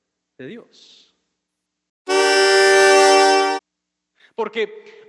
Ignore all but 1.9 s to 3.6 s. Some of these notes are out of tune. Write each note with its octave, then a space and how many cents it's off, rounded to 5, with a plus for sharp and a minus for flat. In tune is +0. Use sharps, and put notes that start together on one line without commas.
D4 +5 G4 -20 A#4 +0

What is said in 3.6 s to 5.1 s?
Porque